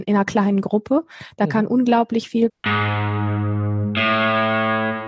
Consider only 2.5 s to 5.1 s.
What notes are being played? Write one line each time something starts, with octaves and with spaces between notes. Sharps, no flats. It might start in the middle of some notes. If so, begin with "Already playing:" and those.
G#2
A2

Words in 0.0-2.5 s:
in einer kleinen Gruppe. Da mhm. kann unglaublich viel